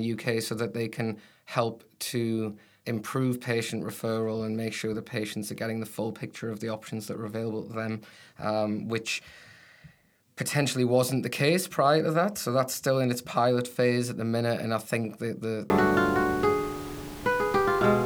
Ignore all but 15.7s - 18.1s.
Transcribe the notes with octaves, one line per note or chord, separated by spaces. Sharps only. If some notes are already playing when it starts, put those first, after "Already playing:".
Already playing: G2 D3 F#3 A3 G#4
F#4
F4
F#4
G#4
B4
G#4
G4
F4
B2 G#3 F4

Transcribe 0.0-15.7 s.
the UK so that they can help to improve patient referral and make sure the patients are getting the full picture of the options that are available to them, um, which potentially wasn't the case prior to that. So that's still in its pilot phase at the minute, and I think the the